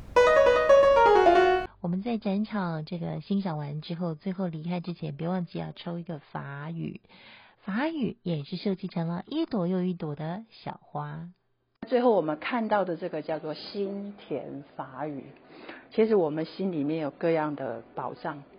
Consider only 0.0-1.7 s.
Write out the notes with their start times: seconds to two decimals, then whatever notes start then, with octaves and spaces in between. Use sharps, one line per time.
0.16 B4
0.27 D#5
0.36 C#5
0.46 B4
0.56 D#5
0.69 C#5
0.83 C#5
0.96 A#4
1.06 G#4
1.15 F#4
1.26 F4
1.35 F#4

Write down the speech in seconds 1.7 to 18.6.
我们在展场这个欣赏完之后，最后离开之前，别忘记要抽一个法语。法语也是设计成了一朵又一朵的小花。最后我们看到的这个叫做心田法语，其实我们心里面有各样的宝藏